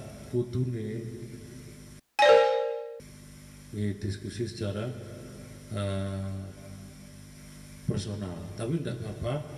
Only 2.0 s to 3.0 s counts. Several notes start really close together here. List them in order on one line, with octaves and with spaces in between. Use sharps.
G#5 D5 C5 A#4